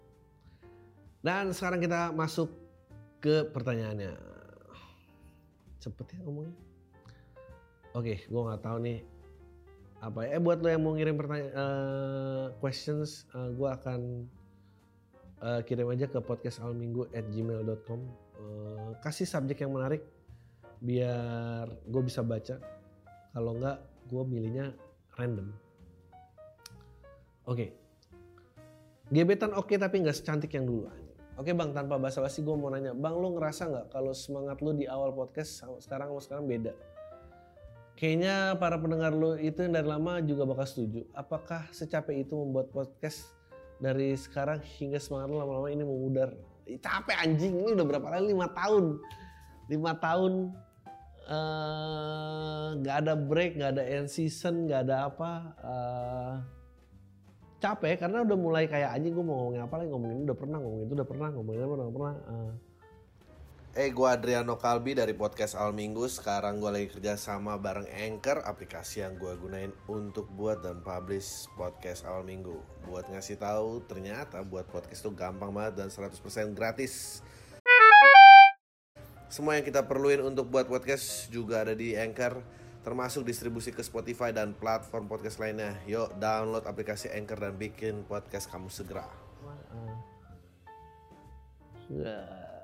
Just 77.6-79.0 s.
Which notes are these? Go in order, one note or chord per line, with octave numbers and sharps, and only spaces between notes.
B4
A4
G#5
C#5
G5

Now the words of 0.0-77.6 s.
Dan sekarang kita masuk ke pertanyaannya. Cepet ya ngomongnya. Oke, okay, gue nggak tahu nih apa ya eh buat lo yang mau ngirim pertanyaan uh, questions uh, eh, gue akan uh, kirim aja ke podcast alminggu at gmail.com uh, kasih subjek yang menarik biar gue bisa baca kalau enggak gue milihnya random oke okay. gebetan oke okay, tapi nggak secantik yang dulu Oke bang, tanpa basa-basi gue mau nanya, bang lu ngerasa nggak kalau semangat lu di awal podcast sekarang sama sekarang beda? Kayaknya para pendengar lu itu yang dari lama juga bakal setuju. Apakah secapek itu membuat podcast dari sekarang hingga semangat lu lama-lama ini memudar? Capek anjing, ini udah berapa kali? Lima tahun. Lima tahun eh, nggak uh, ada break, nggak ada end season, nggak ada apa. Uh, capek karena udah mulai kayak anjing gue mau ngomongin apa lagi? Ngomongin udah pernah ngomongin itu udah pernah ngomongin apa udah pernah. Uh. Eh gue Adriano Kalbi dari podcast Al Minggu. Sekarang gue lagi kerja sama bareng Anchor Aplikasi yang gue gunain untuk buat dan publish podcast Al Minggu. Buat ngasih tahu ternyata buat podcast itu gampang banget dan 100% gratis.